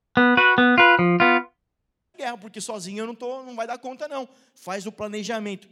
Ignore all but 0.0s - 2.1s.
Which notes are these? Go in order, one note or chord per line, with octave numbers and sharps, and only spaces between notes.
B3
F#4 B4
B3
F4 B4
F3
B3 F4